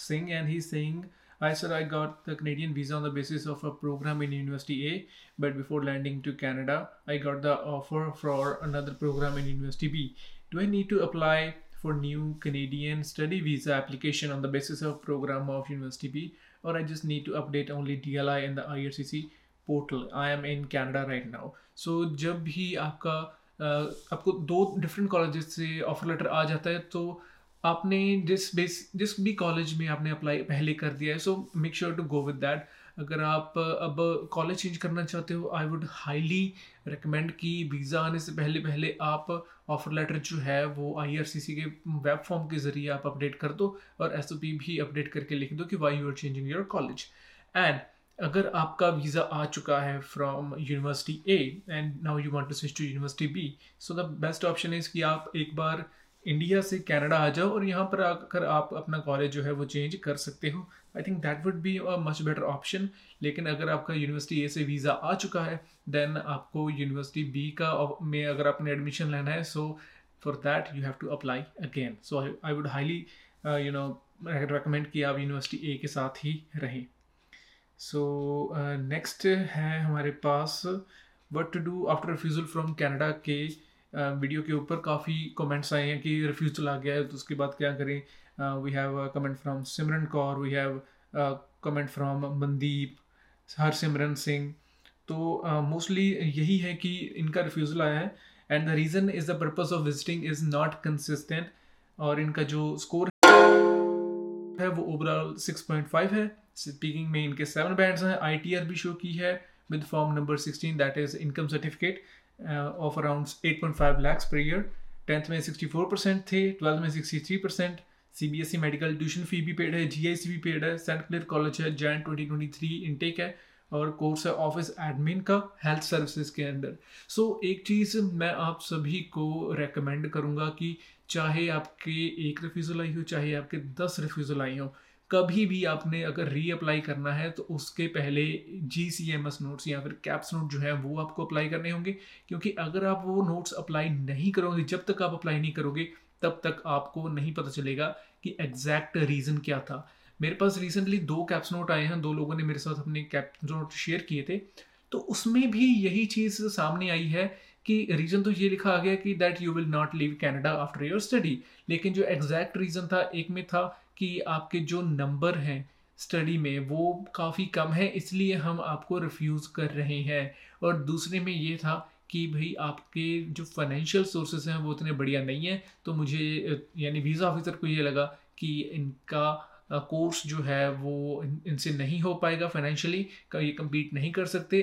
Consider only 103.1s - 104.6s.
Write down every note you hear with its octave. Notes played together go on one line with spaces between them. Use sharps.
F3 G#3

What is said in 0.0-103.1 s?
Singh and he saying I said I got the Canadian visa on the basis of a program in University A, but before landing to Canada, I got the offer for another program in University B. Do I need to apply for new Canadian study visa application on the basis of program of University B, or I just need to update only DLI in the IRCC portal? I am in Canada right now. So जब भी आपका आपको दो different colleges से offer letter आ जाता है तो आपने जिस बेस जिस भी कॉलेज में आपने अप्लाई पहले कर दिया है so make sure to go with that अगर आप अब कॉलेज चेंज करना चाहते हो आई वुड हाईली रिकमेंड कि वीज़ा आने से पहले पहले आप ऑफ़र लेटर जो है, वो आईआरसीसी के वेब फॉर्म के ज़रिए आप अपडेट कर दो और एसओपी भी अपडेट करके लिख दो कि why you are changing your college and अगर आपका वीज़ा आ चुका है from university A and now you want to switch to university B so the best option is कि आप एक बार इंडिया से कनाडा आ जाओ और यहाँ पर आकर आप अपना कॉलेज जो है वो चेंज कर सकते हो। I think that would be a much better option लेकिन अगर आपका यूनिवर्सिटी ए से वीज़ा आ चुका है देन आपको यूनिवर्सिटी बी का में अगर आपने एडमिशन लेना है so for that you have to apply again so I would highly you know recommend कि आप यूनिवर्सिटी ए के साथ ही रहें। सो नेक्स्ट है हमारे पास what to do after refusal from Canada के वीडियो के ऊपर काफ़ी कमेंट्स आए हैं कि रिफ्यूज चला गया है तो उसके बाद क्या करें? We have comment from Simran Kaur we have comment from Mandeep Harsimran Singh तो मोस्टली uh, यही है कि इनका रिफ्यूज़ल आया है and the reason is the purpose of visiting is not consistent और इनका जो स्कोर